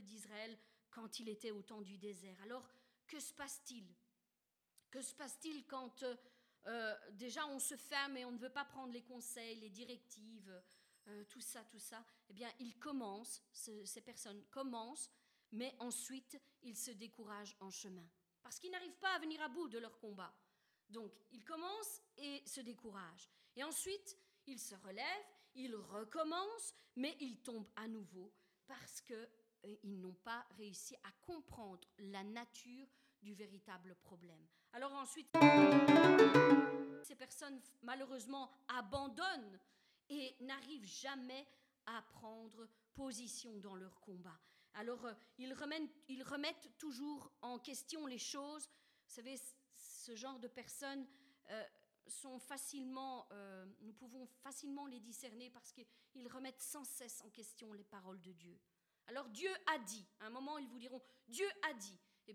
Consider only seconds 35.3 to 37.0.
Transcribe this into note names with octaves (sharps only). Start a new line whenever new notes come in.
E4
D3 D4
G3 C#4
D3 C#4
G3 C#4 D4
E4
D3 F#4
G3 C#4 A4
D3 B4
C#4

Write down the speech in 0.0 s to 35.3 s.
d'Israël quand il était au temps du désert. Alors, que se passe-t-il? Que se passe-t-il quand euh, déjà on se ferme et on ne veut pas prendre les conseils, les directives euh, tout ça, tout ça, eh bien, ils commencent, ces personnes commencent, mais ensuite, ils se découragent en chemin. Parce qu'ils n'arrivent pas à venir à bout de leur combat. Donc, ils commencent et se découragent. Et ensuite, ils se relèvent, ils recommencent, mais ils tombent à nouveau parce qu'ils euh, n'ont pas réussi à comprendre la nature du véritable problème. Alors ensuite,